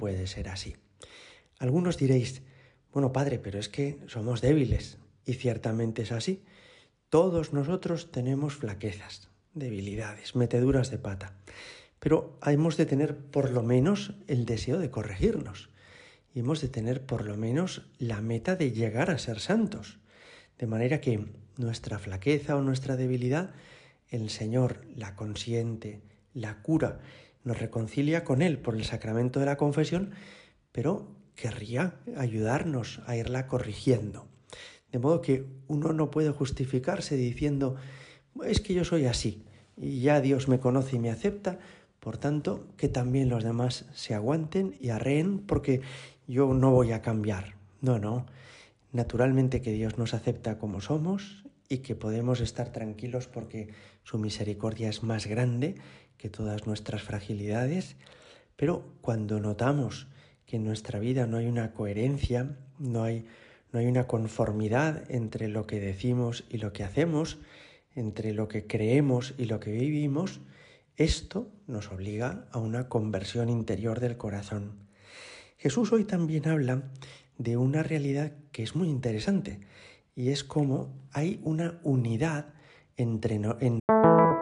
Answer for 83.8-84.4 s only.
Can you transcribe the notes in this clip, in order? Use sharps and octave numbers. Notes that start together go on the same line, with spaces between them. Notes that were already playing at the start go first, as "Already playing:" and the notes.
A3
E3
E4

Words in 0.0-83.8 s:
puede ser así. Algunos diréis, bueno, padre, pero es que somos débiles, y ciertamente es así. Todos nosotros tenemos flaquezas, debilidades, meteduras de pata pero hemos de tener por lo menos el deseo de corregirnos y hemos de tener por lo menos la meta de llegar a ser santos. De manera que nuestra flaqueza o nuestra debilidad, el Señor la consiente, la cura, nos reconcilia con Él por el sacramento de la confesión, pero querría ayudarnos a irla corrigiendo. De modo que uno no puede justificarse diciendo, es que yo soy así, y ya Dios me conoce y me acepta, por tanto, que también los demás se aguanten y arreen porque yo no voy a cambiar. No, no. Naturalmente que Dios nos acepta como somos y que podemos estar tranquilos porque su misericordia es más grande que todas nuestras fragilidades. Pero cuando notamos que en nuestra vida no hay una coherencia, no hay, no hay una conformidad entre lo que decimos y lo que hacemos, entre lo que creemos y lo que vivimos, esto nos obliga a una conversión interior del corazón. Jesús hoy también habla de una realidad que es muy interesante y es como hay una unidad entre en